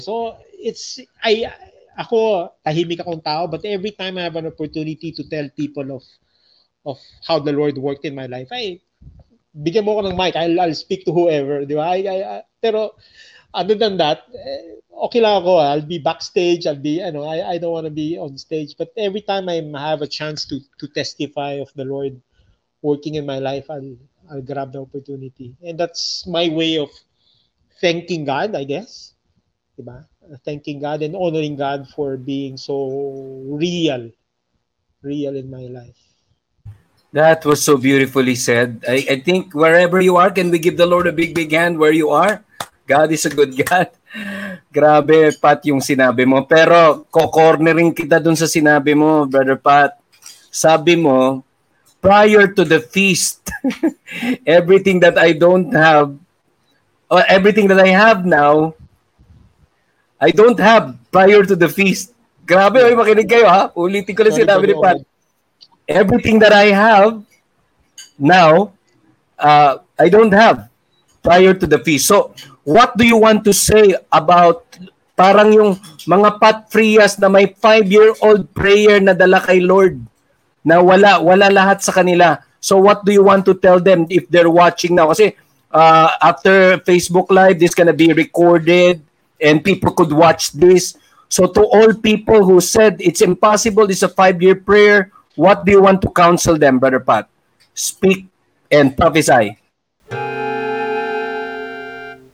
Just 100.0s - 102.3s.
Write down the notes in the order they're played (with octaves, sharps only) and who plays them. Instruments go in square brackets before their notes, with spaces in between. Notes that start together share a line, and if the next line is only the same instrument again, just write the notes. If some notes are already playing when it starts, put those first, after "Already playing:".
[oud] C3 A#3 [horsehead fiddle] A4 [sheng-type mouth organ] F5 G5 [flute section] G#5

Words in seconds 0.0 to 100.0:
So, it's, I, ako, tahimik akong tao, but every time I have an opportunity to tell people of of how the Lord worked in my life, ay, bigyan mo ko ng mic, I'll, I'll speak to whoever, di ba? I, I, I, pero, other than that, eh, okay lang ako. I'll be backstage, I'll be, you know, I, I don't want to be on stage, but every time I have a chance to to testify of the Lord working in my life, I'll, I'll grab the opportunity. And that's my way of thanking God, I guess. Diba? thanking God and honoring God for being so real, real in my life. That was so beautifully said. I, I think wherever you are, can we give the Lord a big, big hand where you are? God is a good God. Grabe, Pat, yung sinabi mo. Pero, ko-cornering kita dun sa sinabi mo, Brother Pat. Sabi mo, prior to the feast, everything that I don't have, or everything that I have now, I don't have prior to the feast. Grabe, oy, makinig kayo ha. Ulitin ko na sinabi ni Pat. Everything that I have now, uh, I don't have prior to the feast. So, what do you want to say about parang yung mga Pat Frias na may five-year-old prayer na dala kay Lord na wala, wala lahat sa kanila. So, what do you want to tell them if they're watching now? Kasi uh, after Facebook Live, this gonna be recorded and people could watch this. So to all people who said it's impossible, it's a five-year prayer, what do you want to counsel them, Brother Pat? Speak and prophesy.